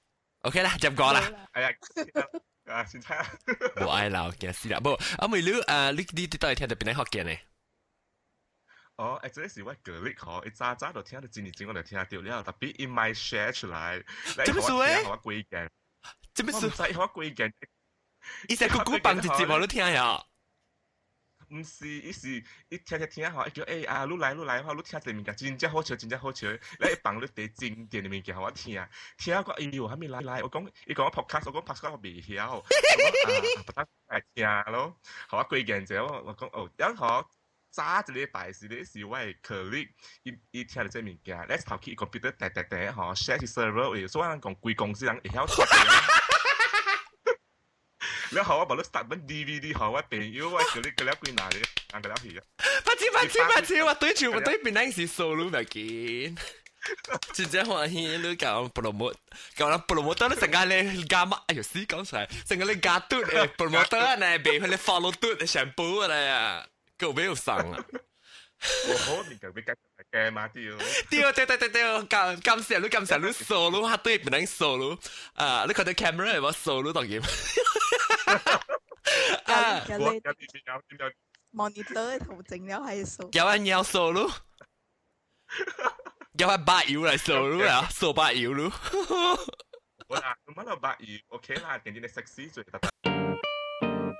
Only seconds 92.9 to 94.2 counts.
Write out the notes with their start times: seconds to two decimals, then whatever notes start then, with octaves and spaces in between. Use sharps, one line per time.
93.06 F#2 D3 G3 A#3 A#4
93.44 D5
93.82 F#2 D3 G3 A#3 D#5